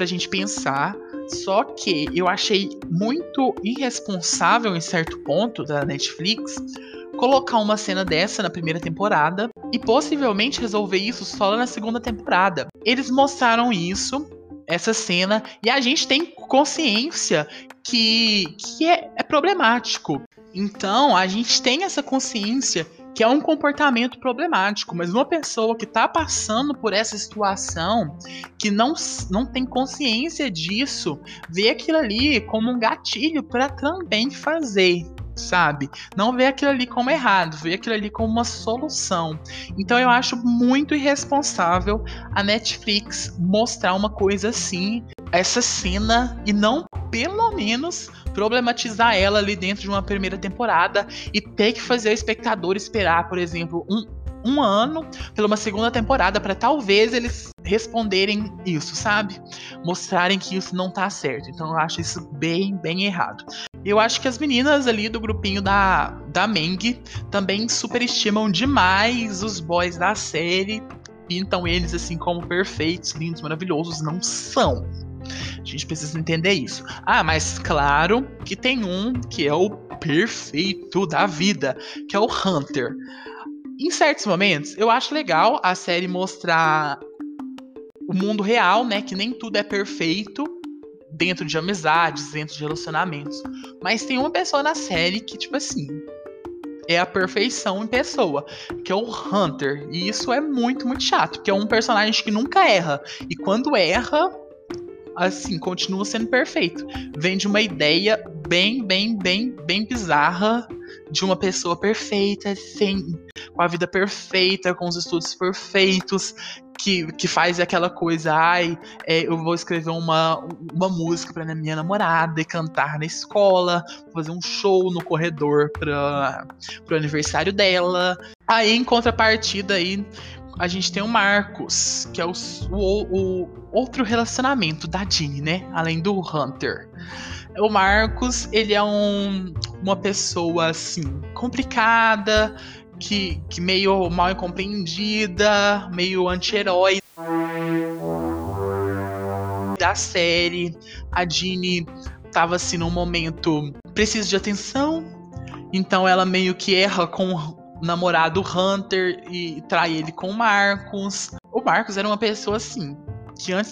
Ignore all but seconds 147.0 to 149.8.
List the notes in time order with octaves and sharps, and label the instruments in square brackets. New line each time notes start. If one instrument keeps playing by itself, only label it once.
[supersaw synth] E3
E2
G2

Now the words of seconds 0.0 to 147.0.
gente pensar. Só que eu achei muito irresponsável em certo ponto da Netflix colocar uma cena dessa na primeira temporada e possivelmente resolver isso só na segunda temporada. Eles mostraram isso, essa cena, e a gente tem consciência que, que é, é problemático. Então a gente tem essa consciência que é um comportamento problemático, mas uma pessoa que está passando por essa situação, que não, não tem consciência disso, vê aquilo ali como um gatilho para também fazer sabe? Não vê aquilo ali como errado, vê aquilo ali como uma solução. Então eu acho muito irresponsável a Netflix mostrar uma coisa assim, essa cena, e não pelo menos problematizar ela ali dentro de uma primeira temporada e ter que fazer o espectador esperar, por exemplo, um, um ano pela uma segunda temporada para talvez eles responderem isso, sabe? Mostrarem que isso não tá certo. Então eu acho isso bem, bem errado. Eu acho que as meninas ali do grupinho da, da Meng também superestimam demais os boys da série. Pintam eles assim como perfeitos, lindos, maravilhosos. Não são. A gente precisa entender isso. Ah, mas claro que tem um que é o perfeito da vida, que é o Hunter. Em certos momentos, eu acho legal a série mostrar o mundo real, né? Que nem tudo é perfeito dentro de amizades, dentro de relacionamentos. Mas tem uma pessoa na série que, tipo assim, é a perfeição em pessoa, que é o Hunter. E isso é muito, muito chato, porque é um personagem que nunca erra. E quando erra, assim, continua sendo perfeito. Vem de uma ideia bem, bem, bem, bem bizarra de uma pessoa perfeita, sem, com a vida perfeita, com os estudos perfeitos, que, que faz aquela coisa, ai, é, eu vou escrever uma, uma música para minha namorada e cantar na escola, fazer um show no corredor para o aniversário dela. Aí, em contrapartida, aí, a gente tem o Marcos, que é o, o, o outro relacionamento da Jeannie, né? Além do Hunter. O Marcos, ele é um, uma pessoa, assim, complicada, que, que meio mal incompreendida, meio anti-herói